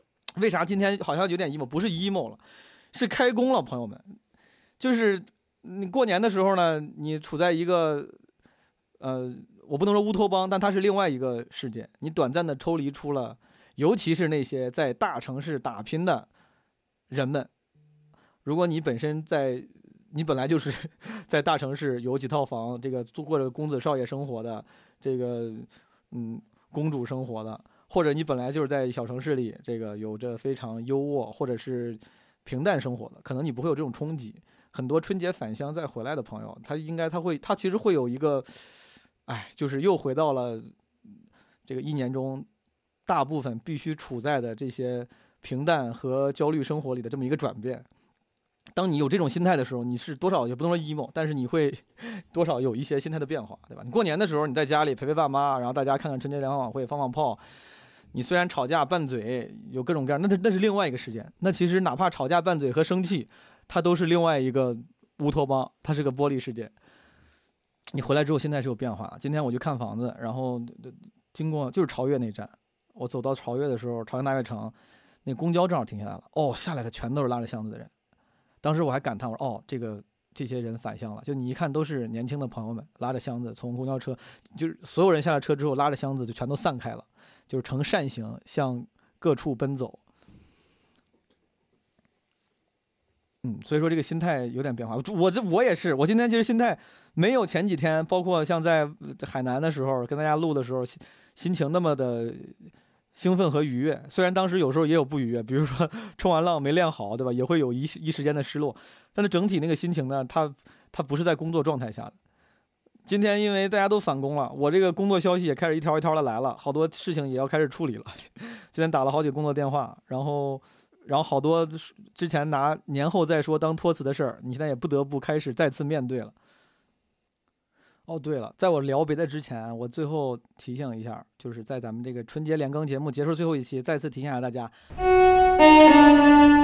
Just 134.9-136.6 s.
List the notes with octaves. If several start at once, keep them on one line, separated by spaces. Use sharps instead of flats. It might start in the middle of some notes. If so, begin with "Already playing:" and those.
F#4
D#4
D4
D4